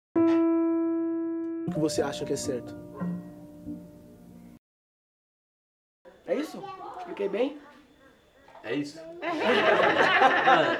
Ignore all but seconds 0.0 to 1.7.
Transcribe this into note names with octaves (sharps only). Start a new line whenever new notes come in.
E4